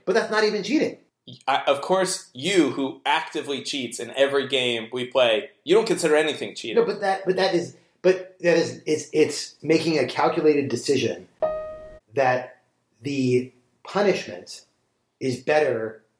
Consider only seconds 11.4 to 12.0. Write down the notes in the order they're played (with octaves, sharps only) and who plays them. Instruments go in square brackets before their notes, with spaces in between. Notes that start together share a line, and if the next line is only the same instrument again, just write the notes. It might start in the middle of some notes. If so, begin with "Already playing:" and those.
[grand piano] D#5